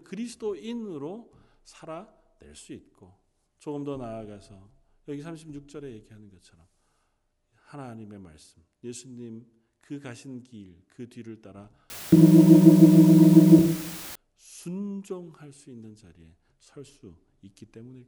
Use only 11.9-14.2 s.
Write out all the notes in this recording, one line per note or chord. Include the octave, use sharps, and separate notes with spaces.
E3 F#3 D#4 E4